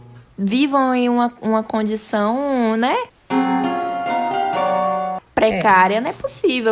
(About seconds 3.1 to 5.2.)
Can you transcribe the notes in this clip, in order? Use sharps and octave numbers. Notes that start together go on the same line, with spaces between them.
F#3 A3 C4 G#4
C#4 F4
B3 D#4 C5 F5
G4 F5
F#3 F#4 C#5 D5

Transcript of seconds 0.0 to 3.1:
vivam em uma, uma condição, né?